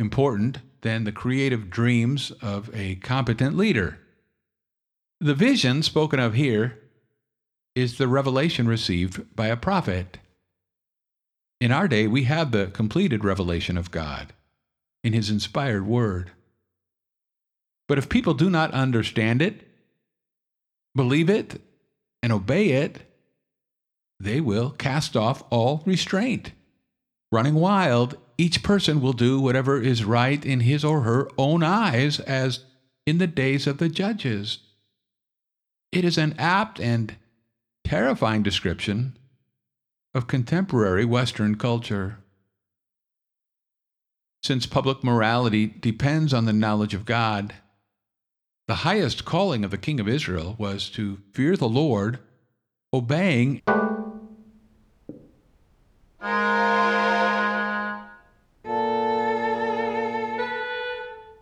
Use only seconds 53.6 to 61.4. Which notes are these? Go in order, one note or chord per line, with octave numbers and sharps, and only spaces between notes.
G#3 A3 F#4 G4 B4 D5
G#3 F4 A#4 C5
A#2 A4
B4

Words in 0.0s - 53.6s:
important than the creative dreams of a competent leader. The vision spoken of here is the revelation received by a prophet. In our day, we have the completed revelation of God in His inspired Word. But if people do not understand it, believe it, and obey it, they will cast off all restraint. Running wild, each person will do whatever is right in his or her own eyes, as in the days of the judges. It is an apt and terrifying description of contemporary Western culture. Since public morality depends on the knowledge of God, the highest calling of the king of Israel was to fear the Lord, obeying